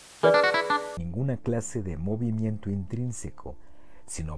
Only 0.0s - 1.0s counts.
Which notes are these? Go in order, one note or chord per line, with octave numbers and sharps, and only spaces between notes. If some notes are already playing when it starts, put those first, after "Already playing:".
E3 G#4 B4 D5
D4
F#4
E4
D4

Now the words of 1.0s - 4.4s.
ninguna clase de movimiento intrínseco, sino